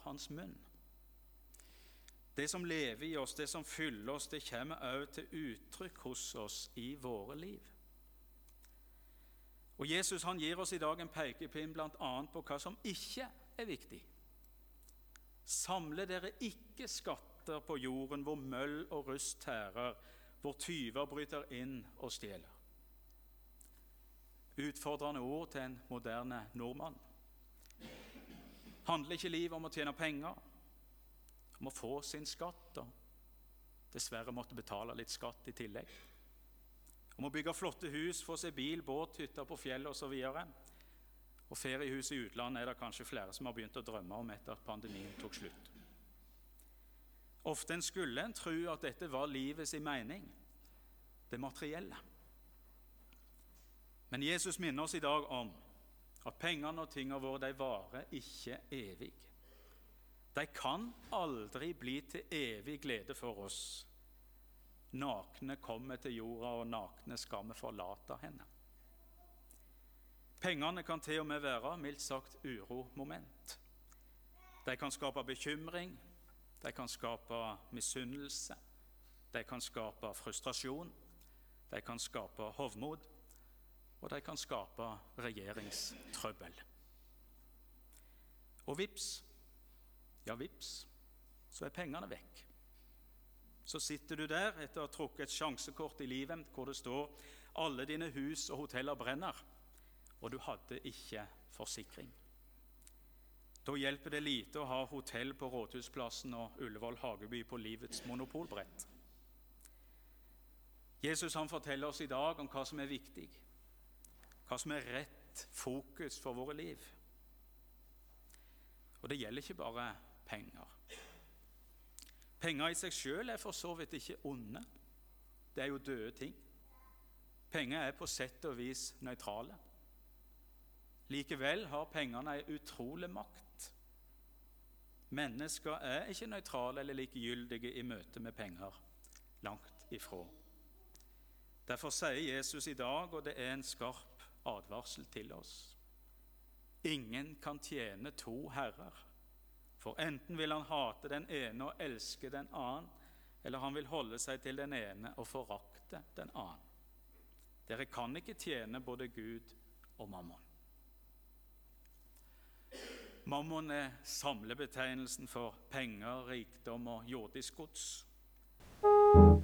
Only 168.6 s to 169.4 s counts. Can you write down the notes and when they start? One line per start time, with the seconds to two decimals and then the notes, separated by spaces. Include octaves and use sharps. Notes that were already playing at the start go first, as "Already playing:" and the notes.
168.84 G#4
169.14 E2 D3 G3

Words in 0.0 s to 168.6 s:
hans munn. Det som lever i oss, det som fyller oss, det kommer også til uttrykk hos oss i våre liv. Og Jesus han gir oss i dag en pekepinn bl.a. på hva som ikke er viktig. Samle dere ikke skatter på jorden hvor møll og rust tærer, hvor tyver bryter inn og stjeler utfordrende ord til en moderne nordmann. Handler ikke livet om å tjene penger, om å få sin skatt og dessverre måtte betale litt skatt i tillegg? Om å bygge flotte hus, få seg bil, båt, hytter på fjellet osv. Og, feriehus i utlandet er det kanskje flere som har begynt å drømme om etter at pandemien tok slutt. Ofte en skulle en tro at dette var livets mening, det materielle. Men Jesus minner oss i dag om at pengene og tingene våre de varer ikke evig. De kan aldri bli til evig glede for oss. Nakne kommer til jorda, og nakne skal vi forlate henne. Pengene kan til og med være mildt sagt uromoment. De kan skape bekymring, de kan skape misunnelse, de kan skape frustrasjon, de kan skape hovmod og de kan skape regjeringstrøbbel. Og vips, ja, vips, så er pengene vekk. Så sitter du der etter å ha trukket et sjansekort i livet hvor det står alle dine hus og hoteller brenner, og du hadde ikke forsikring. Da hjelper det lite å ha hotell på Rådhusplassen og Ullevål Hageby på livets monopolbrett. Jesus han forteller oss i dag om hva som er viktig hva som er rett fokus for våre liv. Og det gjelder ikke bare penger. Penger i seg sjøl er for så vidt ikke onde. Det er jo døde ting. Penger er på sett og vis nøytrale. Likevel har pengene en utrolig makt. Mennesker er ikke nøytrale eller likegyldige i møte med penger. Langt ifra. Derfor sier Jesus i dag, og det er en skarp advarsel til oss. Ingen kan tjene to herrer, for enten vil han hate den ene og elske den annen, eller han vil holde seg til den ene og forakte den annen. Dere kan ikke tjene både Gud og mammon. Mammon er samlebetegnelsen for penger, rikdom og jordisk gods.